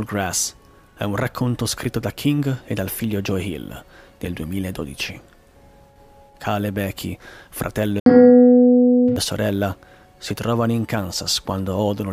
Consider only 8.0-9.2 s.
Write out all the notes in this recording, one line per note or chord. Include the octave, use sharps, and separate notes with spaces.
B3